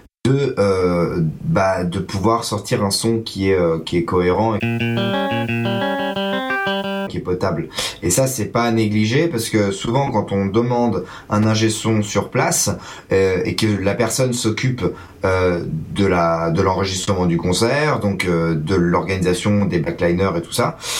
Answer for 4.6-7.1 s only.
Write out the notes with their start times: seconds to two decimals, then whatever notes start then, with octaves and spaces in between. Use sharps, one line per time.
4.63 A#2
4.80 A#2
4.97 G3
5.13 C#4
5.31 A#2
5.49 A#2
5.65 G3
5.81 C#4
5.99 G3
6.16 G3
6.33 C4
6.50 G4
6.67 G3
6.84 G3